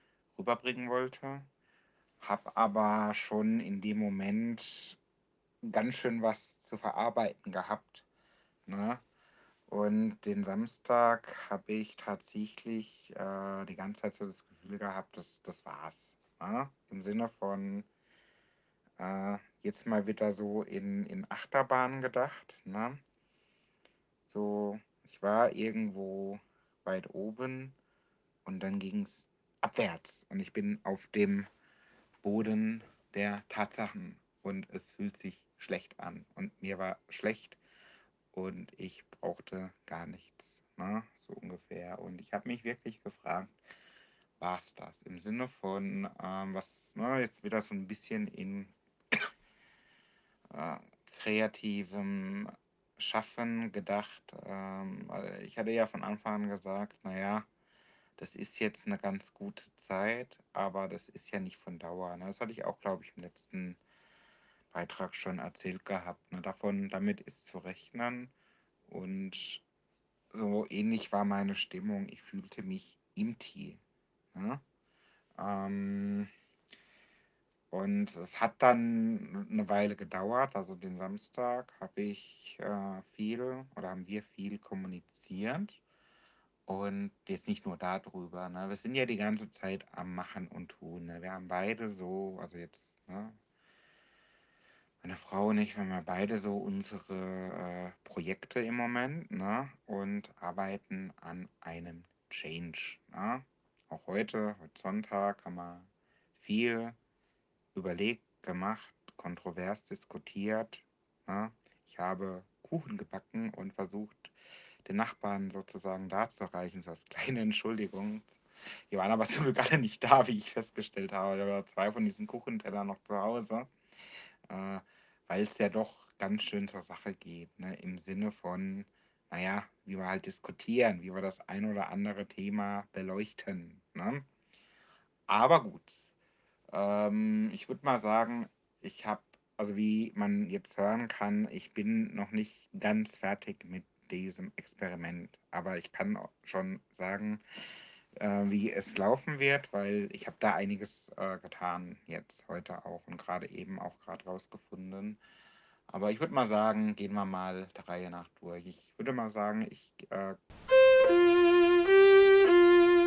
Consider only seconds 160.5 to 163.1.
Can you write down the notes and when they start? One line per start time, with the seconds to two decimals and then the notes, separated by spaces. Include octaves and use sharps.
160.70 C5
161.08 F4
161.88 G4
162.48 F4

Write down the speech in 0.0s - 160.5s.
rüberbringen wollte. Habe aber schon in dem Moment ganz schön was zu verarbeiten gehabt. Ne? Und den Samstag habe ich tatsächlich äh, die ganze Zeit so das Gefühl gehabt, dass das war's. Ne? Im Sinne von äh, jetzt mal wieder so in, in Achterbahnen gedacht. Ne? So, ich war irgendwo weit oben und dann ging es abwärts und ich bin auf dem Boden der Tatsachen und es fühlt sich schlecht an und mir war schlecht und ich brauchte gar nichts, ne? so ungefähr. Und ich habe mich wirklich gefragt, war es das? Im Sinne von, ähm, was ne, jetzt wieder so ein bisschen in äh, kreativem Schaffen gedacht. Ähm, ich hatte ja von Anfang an gesagt, naja, das ist jetzt eine ganz gute Zeit, aber das ist ja nicht von Dauer. Ne? Das hatte ich auch, glaube ich, im letzten Beitrag schon erzählt gehabt. Ne? Davon, damit ist zu rechnen. Und so ähnlich war meine Stimmung. Ich fühlte mich im Tee. Ne? Ähm, und es hat dann eine Weile gedauert. Also den Samstag habe ich äh, viel oder haben wir viel kommuniziert. Und jetzt nicht nur darüber. Ne? Wir sind ja die ganze Zeit am Machen und Tun. Ne? Wir haben beide so, also jetzt, ne? Meine Frau und ich, wir haben ja beide so unsere äh, Projekte im Moment ne? und arbeiten an einem Change. Ne? Auch heute, heute Sonntag, haben wir viel überlegt, gemacht, kontrovers diskutiert. Ne? Ich habe Kuchen gebacken und versucht, den Nachbarn sozusagen darzureichen, so als kleine Entschuldigung. Die waren aber zum Glück alle nicht da, wie ich festgestellt habe. Ich habe zwei von diesen Kuchentellern noch zu Hause, äh, weil es ja doch ganz schön zur Sache geht, ne? im Sinne von, naja, wie wir halt diskutieren, wie wir das ein oder andere Thema beleuchten. Ne? Aber gut, ähm, ich würde mal sagen, ich habe also wie man jetzt hören kann, ich bin noch nicht ganz fertig mit diesem Experiment. Aber ich kann schon sagen, äh, wie es laufen wird, weil ich habe da einiges äh, getan jetzt heute auch und gerade eben auch gerade rausgefunden. Aber ich würde mal sagen, gehen wir mal der Reihe nach durch. Ich würde mal sagen, ich äh,